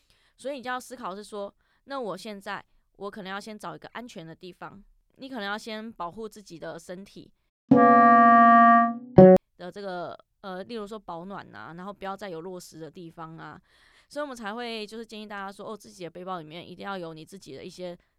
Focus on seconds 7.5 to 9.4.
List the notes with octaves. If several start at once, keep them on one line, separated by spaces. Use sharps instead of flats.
A#3 B3 C#4
F#3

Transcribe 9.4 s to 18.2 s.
的这个呃，例如说保暖啊，然后不要再有落石的地方啊。所以我们才会就是建议大家说，哦，自己的背包里面一定要有你自己的一些